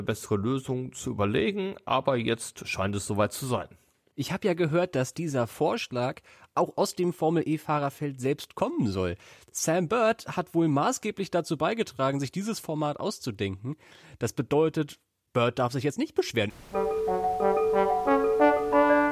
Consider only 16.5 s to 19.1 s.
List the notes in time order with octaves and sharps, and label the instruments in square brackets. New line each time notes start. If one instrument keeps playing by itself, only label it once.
[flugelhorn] G3 [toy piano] A4
[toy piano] A4
[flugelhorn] F#3 [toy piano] F#5
[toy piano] F#5
[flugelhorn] G3 [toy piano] A4
[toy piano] A4
[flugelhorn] G3 [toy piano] B5
[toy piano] F#5
[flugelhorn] C#4 [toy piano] A4
[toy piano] A4
[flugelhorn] D4 [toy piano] F#5
[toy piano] A4
[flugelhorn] D4 [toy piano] B5
[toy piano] D5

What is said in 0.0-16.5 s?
bessere Lösung zu überlegen, aber jetzt scheint es soweit zu sein. Ich habe ja gehört, dass dieser Vorschlag auch aus dem Formel E-Fahrerfeld selbst kommen soll. Sam Bird hat wohl maßgeblich dazu beigetragen, sich dieses Format auszudenken. Das bedeutet, Bird darf sich jetzt nicht beschweren